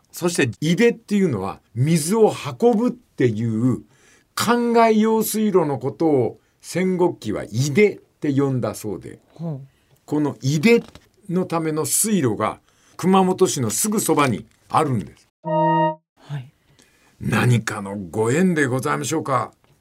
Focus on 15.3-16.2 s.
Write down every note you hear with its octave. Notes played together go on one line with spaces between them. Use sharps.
E3 D#5 A#5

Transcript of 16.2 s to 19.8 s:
はい。何かのご縁でございましょうか。